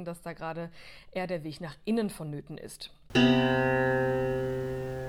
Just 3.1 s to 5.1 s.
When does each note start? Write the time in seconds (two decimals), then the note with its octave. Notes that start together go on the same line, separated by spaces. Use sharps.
3.15 C3 B3 B4 A#5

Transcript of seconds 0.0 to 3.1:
dass da gerade eher der Weg nach innen vonnöten ist.